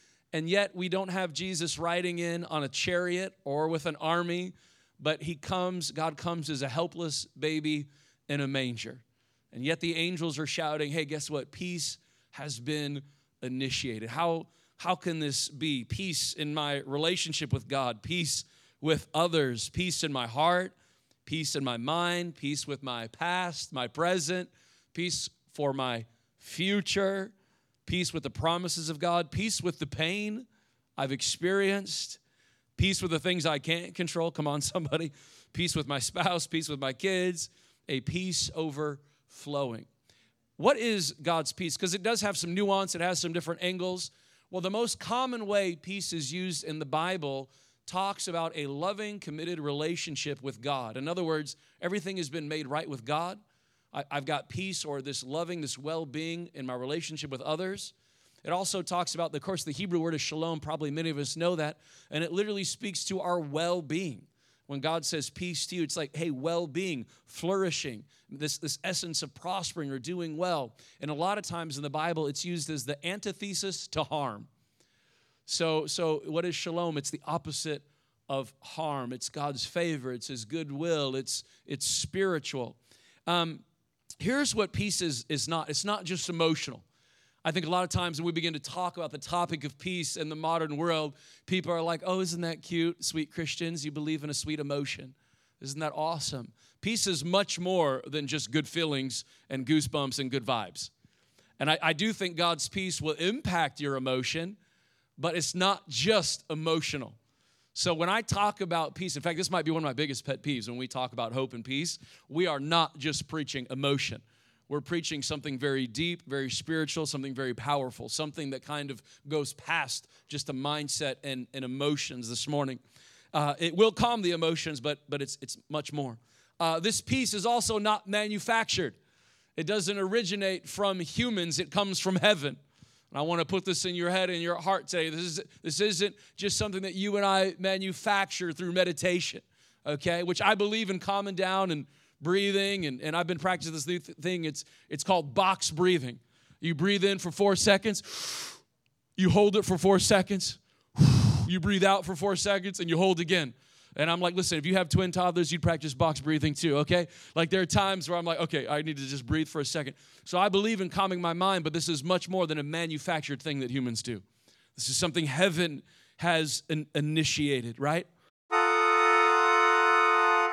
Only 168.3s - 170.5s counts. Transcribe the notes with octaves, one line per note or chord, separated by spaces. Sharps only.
F4 A4 F#5 A#5 D#6